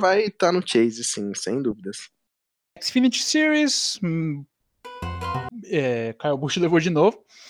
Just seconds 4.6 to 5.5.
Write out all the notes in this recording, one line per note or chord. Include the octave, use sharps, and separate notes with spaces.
B4
F2 C5 F#5
B4 F5 C6
C3 F#4